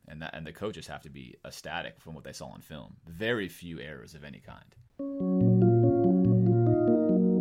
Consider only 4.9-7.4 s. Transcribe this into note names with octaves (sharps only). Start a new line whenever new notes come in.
C#4
F#3
A#2
F4
C#4
F#3
A#2
F4
D#4
A#3
F#3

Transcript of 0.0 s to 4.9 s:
And that and the coaches have to be ecstatic from what they saw on film. Very few errors of any kind.